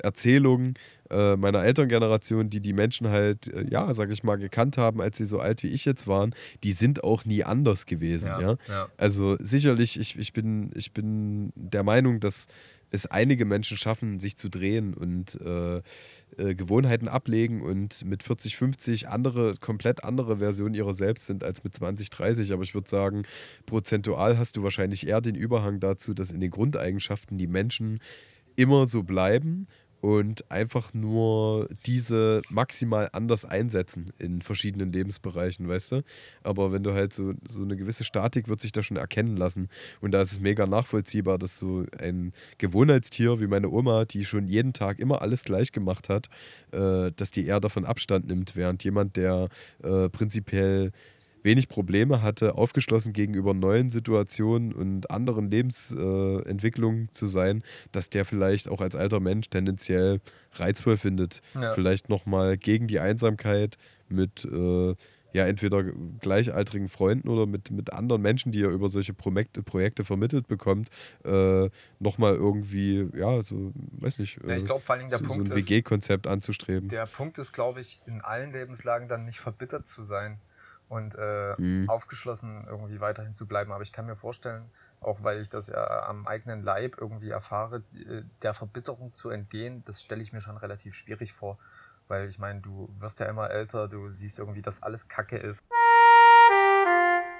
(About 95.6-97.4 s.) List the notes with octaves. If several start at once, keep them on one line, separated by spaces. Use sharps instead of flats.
A#4
G4
F4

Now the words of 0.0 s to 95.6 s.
Erzählungen äh, meiner Elterngeneration, die die Menschen halt, äh, ja, sag ich mal, gekannt haben, als sie so alt wie ich jetzt waren, die sind auch nie anders gewesen, ja. ja. Also sicherlich, ich, ich, bin, ich bin der Meinung, dass es einige Menschen schaffen, sich zu drehen und äh, äh, Gewohnheiten ablegen und mit 40, 50 andere, komplett andere Versionen ihrer selbst sind als mit 20, 30. Aber ich würde sagen, prozentual hast du wahrscheinlich eher den Überhang dazu, dass in den Grundeigenschaften die Menschen immer so bleiben und einfach nur diese maximal anders einsetzen in verschiedenen Lebensbereichen, weißt du? Aber wenn du halt so, so eine gewisse Statik wird sich da schon erkennen lassen. Und da ist es mega nachvollziehbar, dass so ein Gewohnheitstier wie meine Oma, die schon jeden Tag immer alles gleich gemacht hat, äh, dass die eher davon Abstand nimmt, während jemand, der äh, prinzipiell wenig Probleme hatte, aufgeschlossen gegenüber neuen Situationen und anderen Lebensentwicklungen äh, zu sein, dass der vielleicht auch als alter Mensch tendenziell reizvoll findet. Ja. Vielleicht nochmal gegen die Einsamkeit mit äh, ja entweder gleichaltrigen Freunden oder mit, mit anderen Menschen, die er über solche Projekte, Projekte vermittelt bekommt, äh, nochmal irgendwie, ja, so, weiß nicht, Ja, ich äh, glaube vor Dingen der so, so Punkt ein ist, WG-Konzept anzustreben. der Punkt ist, glaube ich, in allen Lebenslagen dann nicht verbittert zu sein und äh, Mhm. aufgeschlossen irgendwie weiterhin zu bleiben. Aber ich kann mir vorstellen, auch weil ich das ja am eigenen Leib irgendwie erfahre, äh, der Verbitterung zu entgehen, das stelle ich mir schon relativ schwierig vor. Weil ich meine, du wirst ja immer älter, du siehst irgendwie, dass alles Kacke ist